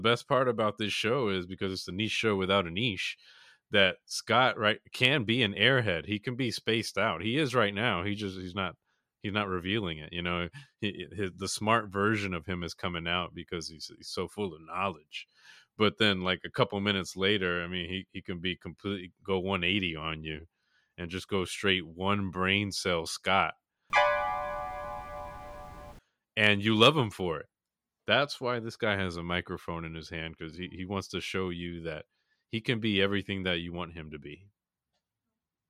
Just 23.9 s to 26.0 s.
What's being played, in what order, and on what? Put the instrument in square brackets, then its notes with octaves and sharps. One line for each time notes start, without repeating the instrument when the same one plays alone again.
[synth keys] D5 F#5 G#5 B5 C6 D6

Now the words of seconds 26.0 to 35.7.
and you love him for it. That's why this guy has a microphone in his hand because he, he wants to show you that he can be everything that you want him to be.